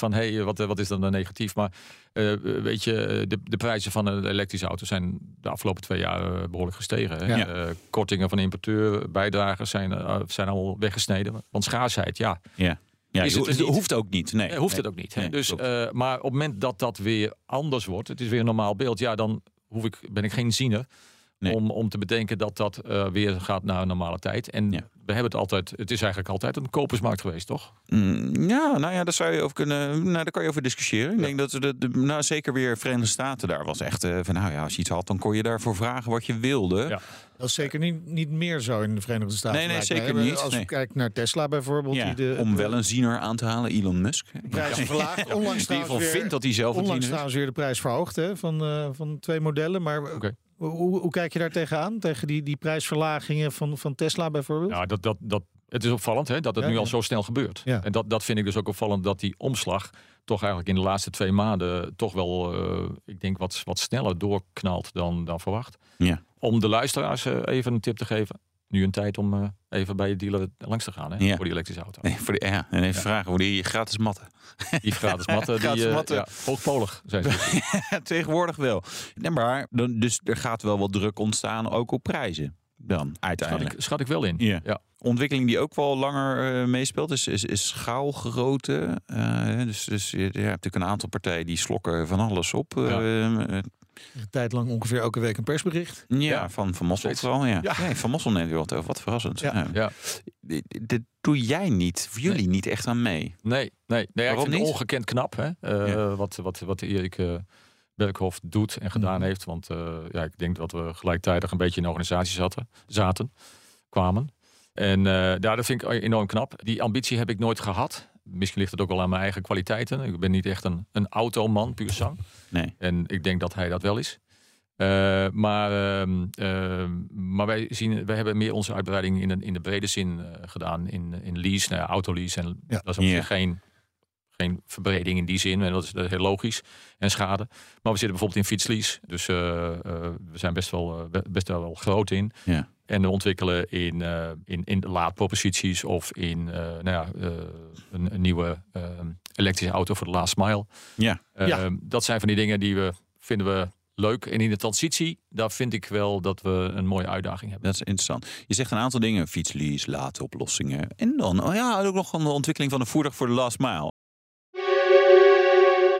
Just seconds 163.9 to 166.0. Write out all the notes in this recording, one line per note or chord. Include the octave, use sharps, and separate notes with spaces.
F#4 G4 C#5